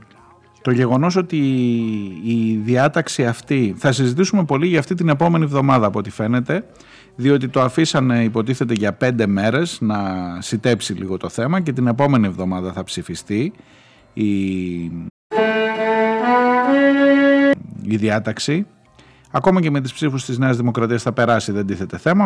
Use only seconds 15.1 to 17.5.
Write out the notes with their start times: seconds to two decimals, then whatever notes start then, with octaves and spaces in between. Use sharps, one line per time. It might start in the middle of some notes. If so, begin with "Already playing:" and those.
15.32 A3
15.78 A3
16.22 B3
16.67 C#4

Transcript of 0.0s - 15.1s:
το γεγονός ότι η διάταξη αυτή, θα συζητήσουμε πολύ για αυτή την επόμενη εβδομάδα από ό,τι φαίνεται, διότι το αφήσανε υποτίθεται για πέντε μέρες να σιτέψει λίγο το θέμα και την επόμενη εβδομάδα θα ψηφιστεί η,